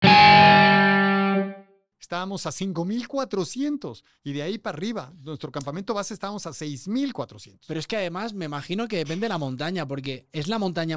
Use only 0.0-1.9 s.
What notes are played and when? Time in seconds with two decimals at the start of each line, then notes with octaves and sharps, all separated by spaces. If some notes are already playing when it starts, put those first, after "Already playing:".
0.04 G3 G#5